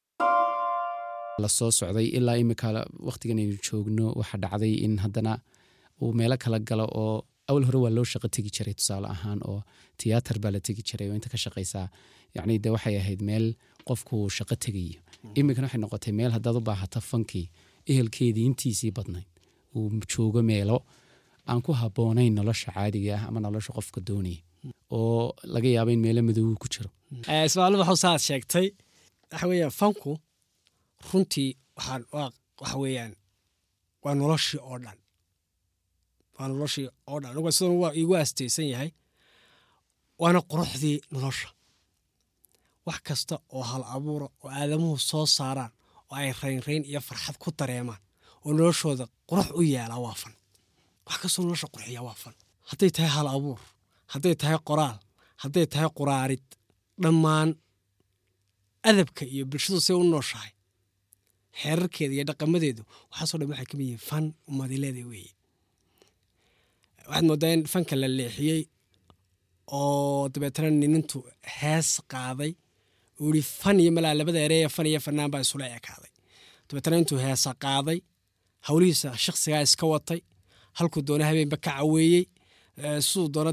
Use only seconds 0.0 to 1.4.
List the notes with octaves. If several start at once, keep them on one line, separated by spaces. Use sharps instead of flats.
D5 F5 C6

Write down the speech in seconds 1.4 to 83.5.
la soo socday ilaa imika waqtigan aynu joogno waxaa dhacday in haddana uu meelo kala galo oo awal hore waa loo shaqo tegi jiray tusaale ahaan oo tiyaatar baa la tegi jiray oo inta ka shaqaysaa yacni de waxay ahayd meel qofku shaqo tegayo imikana waxay noqotay meel haddaad u baahato fankii ehelkeedii intiisii badnayd uu joogo meelo aan ku habboonayn nolosha caadiga ah ama nolosha qofka doonaya oo laga yaabo in meelo madoobu ku jiro ismaaciil waxuu saaad sheegtay waxa weeyaan fanku runtii waxaan waa waxa weeyaan waa noloshii oo dhan waa noloshii oo dhan anigu sidan waa iigu aastaysan yahay waana quruxdii nolosha. Wax kasta oo hal abuura oo aadamuhu soo saaraan oo ay raynrayn iyo farxad ku dareemaan oo noloshooda qurux u yeelaa waa fan. Wax kastoo nolosha qurxiya waa fan. Hadday tahay hal abuur hadday tahay qoraal hadday tahay quraarid dhammaan adabka iyo bulshadu say u nooshahay. Xeerarkeeda iyo dhaqamadeedu waxaasoo dhan waxay ka mid yihiin fan umadileeda weeye waxaad moodaa in fanka la leexiyey oo dabeetana ninintu hees qaaday. Uu yihi fan iyo malaa labada ereeya fan iyo fanaan baa isula ekaaday. Dabeetana intuu heesa qaaday howlihiisa shaksigaa iska watay. Halkuu doona habeenba ka caweeyey. Siduu doona